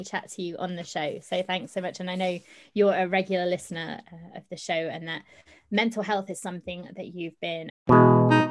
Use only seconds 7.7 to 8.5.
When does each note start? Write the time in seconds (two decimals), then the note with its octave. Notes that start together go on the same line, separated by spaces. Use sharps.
7.89 B2 E3 G#3
8.30 D#4